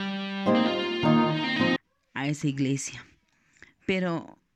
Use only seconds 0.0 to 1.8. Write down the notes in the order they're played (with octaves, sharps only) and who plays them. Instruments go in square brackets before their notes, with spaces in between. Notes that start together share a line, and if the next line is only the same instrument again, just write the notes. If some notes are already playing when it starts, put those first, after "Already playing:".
Already playing: [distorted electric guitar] G3
[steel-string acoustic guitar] A#3 D#4 G4 C5
[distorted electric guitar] C4
F4
[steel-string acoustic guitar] D#3 A#3 D#4
[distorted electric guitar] D#4
C4
[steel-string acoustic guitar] F3 C4 [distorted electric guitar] D#4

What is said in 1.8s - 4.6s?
a esa iglesia. Pero,